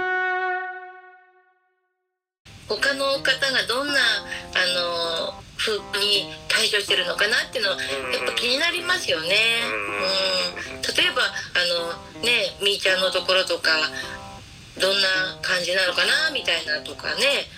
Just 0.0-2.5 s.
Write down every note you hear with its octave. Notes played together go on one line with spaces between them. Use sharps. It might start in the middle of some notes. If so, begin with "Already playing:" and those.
Already playing: F#4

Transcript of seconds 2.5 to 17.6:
他の方がどんなあの風に対処してるのかなっていうのはやっぱ気になりますよね。うん、例えばあのねみーちゃんのところとかどんな感じなのかなみたいなとかね。